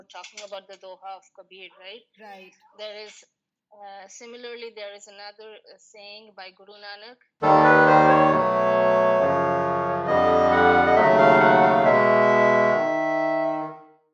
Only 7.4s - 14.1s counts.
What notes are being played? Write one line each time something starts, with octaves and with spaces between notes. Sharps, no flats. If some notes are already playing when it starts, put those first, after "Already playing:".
D#2 D#3 G3 A4
B4
C5
C#5
B2 F#3 A3
F#2 C#3 F3
F2 D3 G3 D#5
F#5
D#5
D#2 C#3 F#3 A3 E5
F5
F#5
F5
B2 G#3 E5
D#3